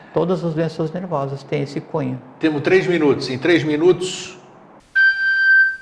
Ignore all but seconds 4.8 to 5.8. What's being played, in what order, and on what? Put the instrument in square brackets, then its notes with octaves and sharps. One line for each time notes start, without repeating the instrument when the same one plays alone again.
[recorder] G6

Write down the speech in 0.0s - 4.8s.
Todas as doenças nervosas têm esse cunho. Temos três minutos. Em três minutos,